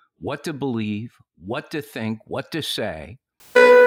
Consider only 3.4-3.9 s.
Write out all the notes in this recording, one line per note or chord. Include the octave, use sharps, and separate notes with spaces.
B4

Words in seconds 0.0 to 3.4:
what to believe, what to think, what to say,